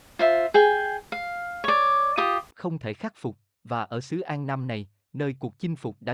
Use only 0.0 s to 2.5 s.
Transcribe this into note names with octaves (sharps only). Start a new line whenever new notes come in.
F4 C5 E5
G#4 G5 G#5
F5
C#5 D5
F4 G4 D#6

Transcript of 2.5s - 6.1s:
không thể khắc phục, và ở xứ An Nam này, nơi cuộc chinh phục đã